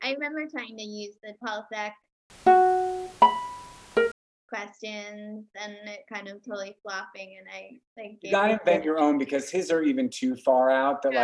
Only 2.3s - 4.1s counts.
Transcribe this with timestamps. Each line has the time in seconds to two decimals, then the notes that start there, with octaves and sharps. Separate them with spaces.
2.46 F#4
3.22 B5
3.97 A#4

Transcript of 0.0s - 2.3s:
I remember trying to use the Paul Thek's